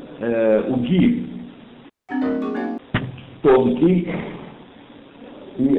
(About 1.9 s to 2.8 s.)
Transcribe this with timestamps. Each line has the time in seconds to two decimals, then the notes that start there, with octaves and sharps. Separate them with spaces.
2.09 C4 D4 G4 F#5
2.21 F#3 A3 F4 A#4 C#5 D#5
2.42 A#3 G#4 C#6 D6
2.55 A#3 C#4 D#4 F#4 C#5 F5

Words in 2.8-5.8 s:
тонкий, и